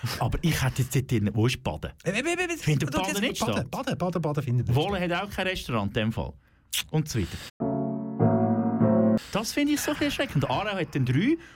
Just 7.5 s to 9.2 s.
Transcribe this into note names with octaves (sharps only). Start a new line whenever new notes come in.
C#3 F#3 A3
A1 A2 F#3 A#3
A2 F#3 C4